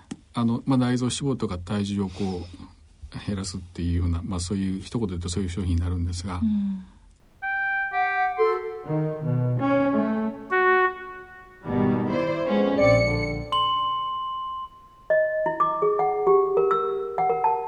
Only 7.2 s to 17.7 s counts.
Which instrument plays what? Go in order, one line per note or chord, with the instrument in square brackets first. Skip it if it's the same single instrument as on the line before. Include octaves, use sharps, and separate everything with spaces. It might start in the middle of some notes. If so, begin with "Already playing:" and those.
[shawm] G5
[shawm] G4 [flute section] F#5
[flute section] F#4 A4 [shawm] C6
[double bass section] D#3
B2
C#4
A3
[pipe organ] F#4
[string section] G#1 B2 G3 [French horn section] D#3
[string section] E4 C5 D5
[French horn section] F2 B3 C5 [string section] G#3 C#4
[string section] A#1 C#7 [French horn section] C4 D4 D5
[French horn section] D3
[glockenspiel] C6 F#7
[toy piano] D#5
E4
D6
G#4
F#5
G4
A#4
E6
F#5
A#4
A5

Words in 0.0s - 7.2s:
あのまあ、内臓脂肪とか体重をこう減らすっていうような、まあ、そういう一言で言うとそういう商品になるんですが、うん、